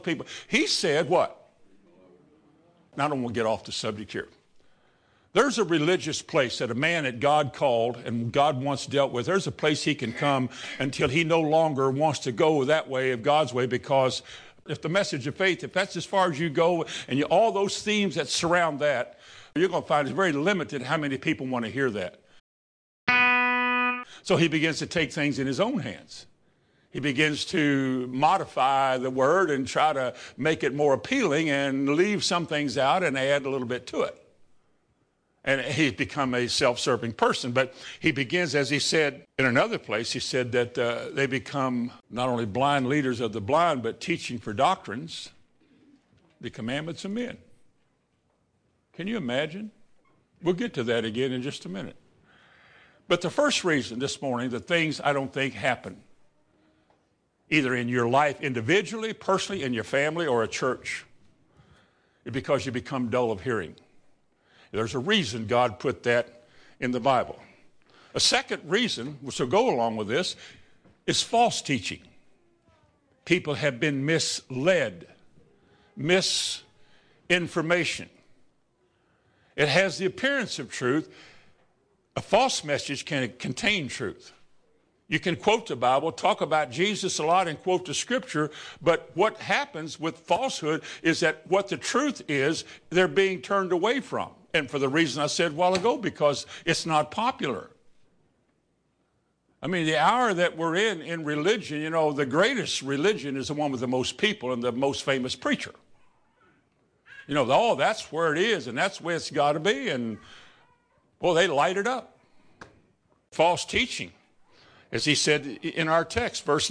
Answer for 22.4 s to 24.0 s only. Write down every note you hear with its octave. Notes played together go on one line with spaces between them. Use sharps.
B3